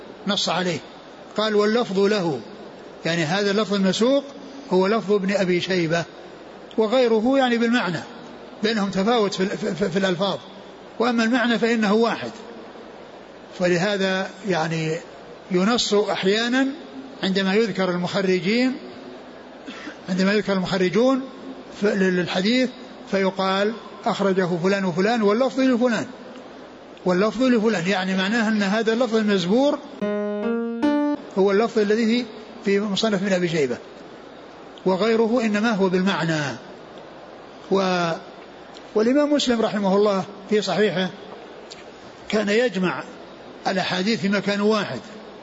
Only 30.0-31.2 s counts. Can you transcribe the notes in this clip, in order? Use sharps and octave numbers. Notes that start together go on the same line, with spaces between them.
G#3
A#3
D4